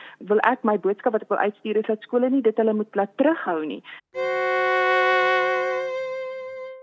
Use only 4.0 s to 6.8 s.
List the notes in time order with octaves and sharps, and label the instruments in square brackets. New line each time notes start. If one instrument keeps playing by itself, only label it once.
[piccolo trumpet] F#4 [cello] C5